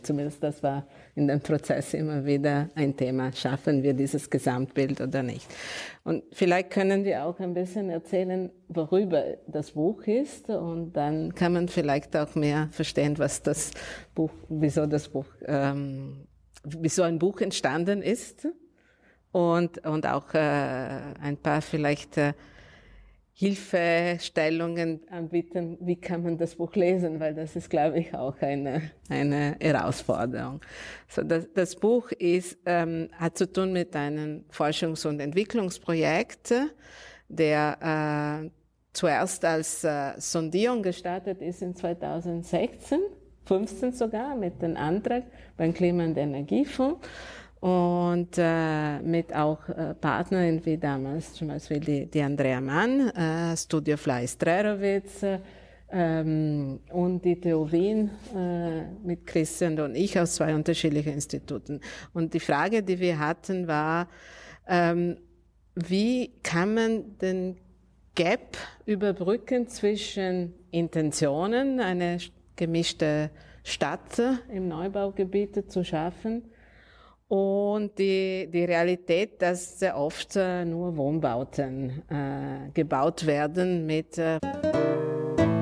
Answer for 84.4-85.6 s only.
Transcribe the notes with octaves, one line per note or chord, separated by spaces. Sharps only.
C#4
D4
D#4
C3 D#3 D4 E4
A2 E3 D4 E4